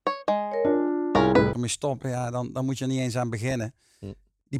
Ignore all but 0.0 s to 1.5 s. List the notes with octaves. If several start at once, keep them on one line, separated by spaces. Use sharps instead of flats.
C#5
G#3
A#4 C#5
D4 F4
C2 C#4 F4 G#4 A#4
C2 A2 B4